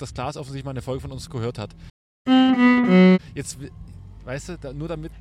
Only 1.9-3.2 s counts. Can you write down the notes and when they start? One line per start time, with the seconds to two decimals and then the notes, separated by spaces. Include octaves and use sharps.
2.27 C4
2.56 B3
2.87 F#3